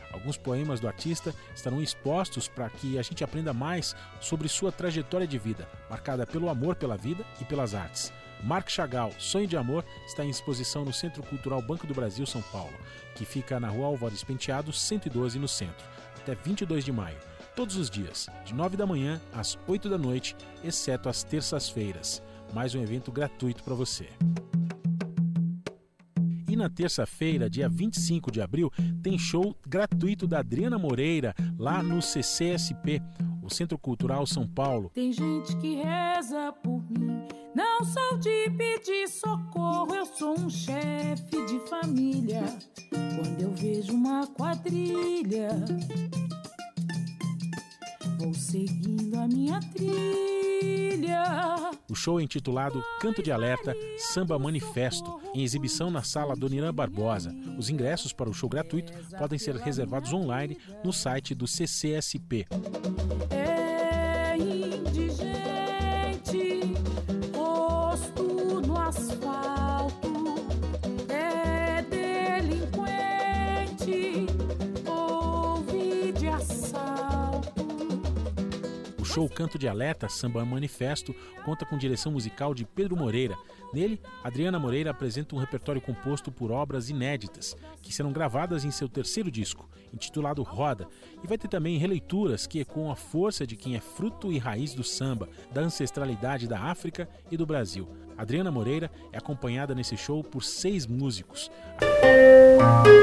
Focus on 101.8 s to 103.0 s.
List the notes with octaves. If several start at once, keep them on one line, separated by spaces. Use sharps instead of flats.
D5
C4
A#2
G#4